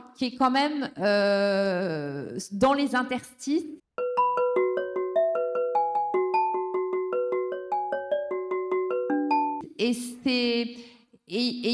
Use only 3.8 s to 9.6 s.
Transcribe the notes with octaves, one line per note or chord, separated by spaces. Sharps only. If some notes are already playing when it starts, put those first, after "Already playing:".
B4
B5
B4
F#4
C#5
F#4
E5
B4
B4
G#5
G#5
F#4
A5
F#4
F#4
F#4
B4
F#4
C#5
G#5
C#5
D5
F#4
F#4
F#4
B4
D4
A5